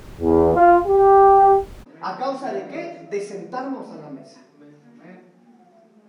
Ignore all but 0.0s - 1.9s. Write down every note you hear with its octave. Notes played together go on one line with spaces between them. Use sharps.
E2
F4
G4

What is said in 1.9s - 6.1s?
¿A causa de qué? De sentarnos a la mesa.